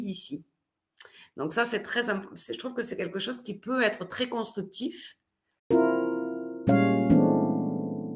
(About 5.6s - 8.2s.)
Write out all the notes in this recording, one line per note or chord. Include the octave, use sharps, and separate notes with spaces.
C4 E4 F4 A#4
A#2 G3 G#3 C#4 C#5 F5
E3 G#3 A3 B3 C4 D4